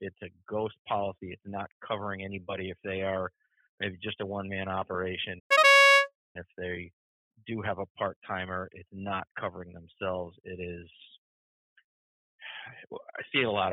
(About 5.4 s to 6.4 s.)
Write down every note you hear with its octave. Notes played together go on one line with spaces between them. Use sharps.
C#5
D#5
C#5